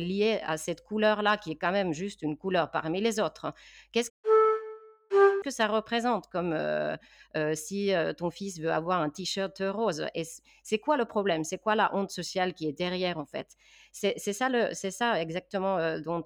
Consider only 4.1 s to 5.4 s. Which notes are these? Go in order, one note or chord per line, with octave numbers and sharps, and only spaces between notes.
A4
G4